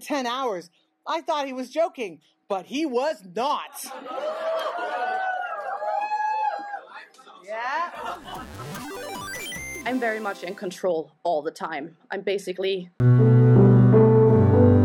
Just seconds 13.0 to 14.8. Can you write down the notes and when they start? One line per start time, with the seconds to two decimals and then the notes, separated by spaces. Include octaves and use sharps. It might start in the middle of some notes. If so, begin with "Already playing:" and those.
Already playing: B2
13.18 A3
13.56 G3
13.93 A3
14.29 G2 A3
14.53 B3